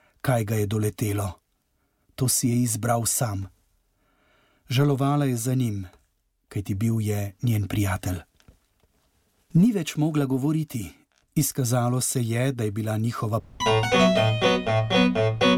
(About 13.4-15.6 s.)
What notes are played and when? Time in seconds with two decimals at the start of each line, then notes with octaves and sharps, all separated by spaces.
13.60 B5
13.66 A2 A#5
13.83 F#5
13.92 F#3 B3
14.00 E5
14.16 A2 D#5
14.42 F#3 B3
14.67 A2
14.91 F#3 B3
15.16 A2
15.41 F#3 B3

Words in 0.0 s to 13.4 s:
kaj ga je doletelo. To si je izbral sam žalovala je za njim, kajti bil je njen prijatelj. Ni več mogla govoriti. Izkazalo se je, da je bila njihova